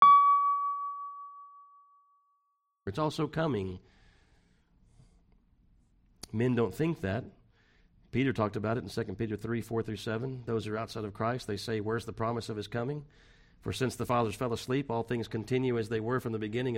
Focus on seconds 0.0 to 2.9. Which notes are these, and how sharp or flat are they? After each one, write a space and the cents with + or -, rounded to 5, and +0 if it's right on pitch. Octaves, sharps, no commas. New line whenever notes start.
C#6 +45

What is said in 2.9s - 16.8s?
It's also coming. Men don't think that. Peter talked about it in 2 Peter 3 4 through 7. Those who are outside of Christ, they say, Where's the promise of his coming? For since the fathers fell asleep, all things continue as they were from the beginning